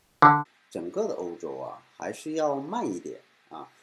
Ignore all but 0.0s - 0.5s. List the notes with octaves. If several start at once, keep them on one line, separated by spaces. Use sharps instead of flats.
D3